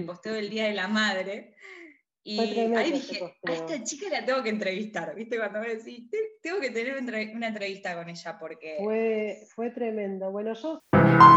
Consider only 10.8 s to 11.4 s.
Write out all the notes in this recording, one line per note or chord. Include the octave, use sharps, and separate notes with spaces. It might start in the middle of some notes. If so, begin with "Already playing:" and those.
C#2 C3 E3
C6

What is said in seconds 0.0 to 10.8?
posteo del Día de la Madre. Y ahí dije, a esta chica la tengo que entrevistar, ¿viste? Cuando me decís, "Te- tengo que tener una entre- una entrevista con ella porque... Fue, fue tremendo. Bueno, yo soy